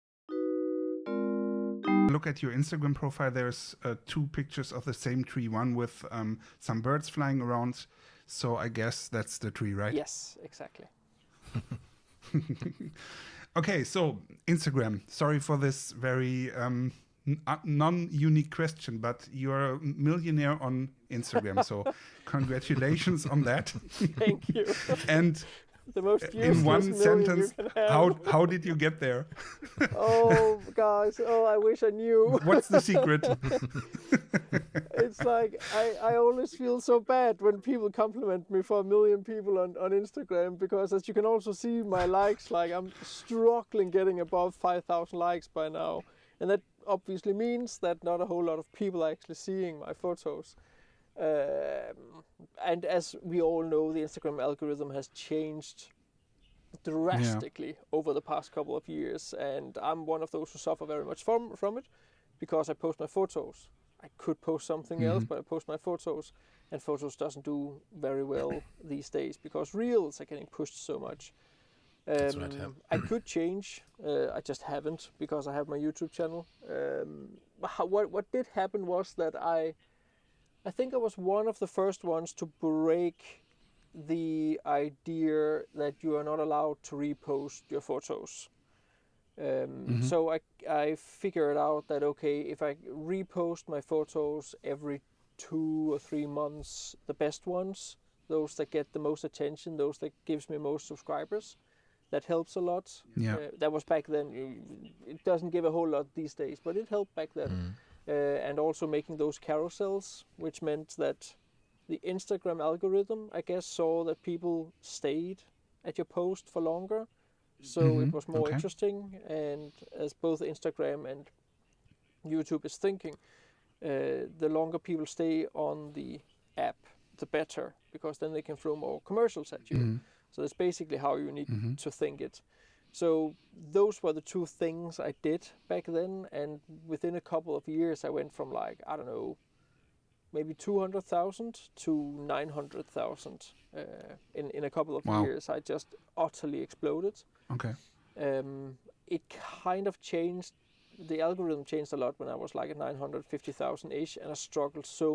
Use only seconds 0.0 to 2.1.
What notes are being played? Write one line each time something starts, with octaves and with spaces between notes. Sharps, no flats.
D#4 F#4 B4
G#3 C4 F4 A#4 D5
G3 B3 D#4 G4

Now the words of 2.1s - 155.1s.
look at your Instagram profile, there's uh, two pictures of the same tree. One with um, some birds flying around. So I guess that's the tree, right? Yes, exactly. Okay, so Instagram. Sorry for this very um, uh, non-unique question, but you're a millionaire on Instagram. so congratulations on that. Thank you. and the most in one sentence, you can have. how how did you get there? oh gosh oh I wish I knew. What's the secret? it's like I, I always feel so bad when people compliment me for a million people on, on Instagram because as you can also see my likes like I'm struggling getting above 5,000 likes by now and that obviously means that not a whole lot of people are actually seeing my photos um, and as we all know the Instagram algorithm has changed drastically over the past couple of years and I'm one of those who suffer very much from from it because I post my photos I could post something else, Mhm. but I post my photos, and photos doesn't do very well these days because reels are getting pushed so much. Um, right, yeah. I could change. Uh, I just haven't because I have my YouTube channel. Um, how, what what did happen was that I, I think I was one of the first ones to break the idea that you are not allowed to repost your photos. Um, Mhm. So I I figured out that okay, if I repost my photos every two or three months, the best ones, those that get the most attention, those that gives me most subscribers, that helps a lot. Yeah. Uh, that was back then. It doesn't give a whole lot these days, but it helped back then. Mm. Uh, and also making those carousels, which meant that the Instagram algorithm, I guess, saw that people stayed at your post for longer. So it Mhm, was more okay. interesting. And as both Instagram and YouTube is thinking, uh, the longer people stay on the app, the better, because then they can throw more commercials at you. Mhm. So that's basically how you need Mhm. to think it. So those were the two things I did back then, and within a couple of years, I went from like I don't know, maybe two hundred thousand to nine hundred thousand uh, in in a couple of Wow. years. I just utterly exploded. Okay. Um, it kind of changed. The algorithm changed a lot when I was like at nine hundred fifty thousand ish, and I struggled so